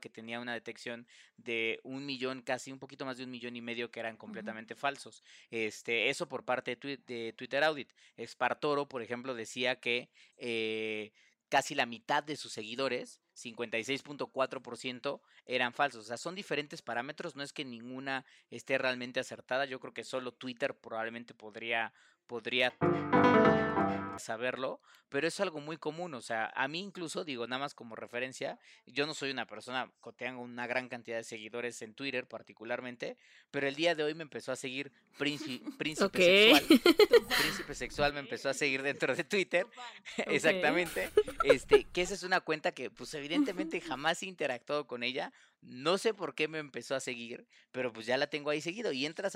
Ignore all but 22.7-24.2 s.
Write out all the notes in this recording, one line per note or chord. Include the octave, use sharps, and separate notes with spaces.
G2 D3 F3
A1 G2 D3 G3 B3
B3
A3
E2 D3 G3 A3
G2 E3 G3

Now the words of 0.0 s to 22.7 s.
que tenía una detección de un millón, casi un poquito más de un millón y medio que eran completamente falsos. Este, eso por parte de Twitter Audit. Espartoro, por ejemplo, decía que eh, casi la mitad de sus seguidores, 56.4%, eran falsos. O sea, son diferentes parámetros, no es que ninguna esté realmente acertada. Yo creo que solo Twitter probablemente podría, podría